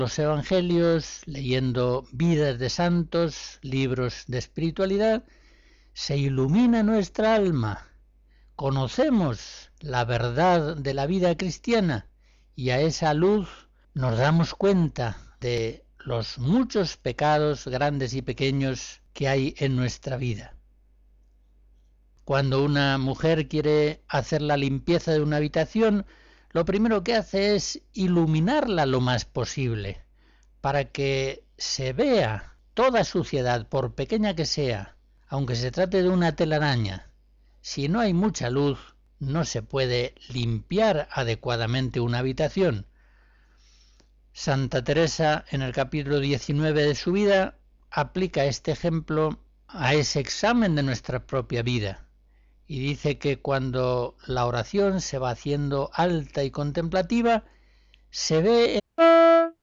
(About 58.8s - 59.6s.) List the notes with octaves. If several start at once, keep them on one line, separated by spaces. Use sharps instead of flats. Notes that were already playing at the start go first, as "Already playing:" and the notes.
E4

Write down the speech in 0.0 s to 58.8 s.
los Evangelios, leyendo vidas de santos, libros de espiritualidad, se ilumina nuestra alma, conocemos la verdad de la vida cristiana y a esa luz nos damos cuenta de los muchos pecados grandes y pequeños que hay en nuestra vida. Cuando una mujer quiere hacer la limpieza de una habitación, lo primero que hace es iluminarla lo más posible, para que se vea toda suciedad, por pequeña que sea, aunque se trate de una telaraña. Si no hay mucha luz, no se puede limpiar adecuadamente una habitación. Santa Teresa, en el capítulo 19 de su vida, aplica este ejemplo a ese examen de nuestra propia vida y dice que cuando la oración se va haciendo alta y contemplativa, se ve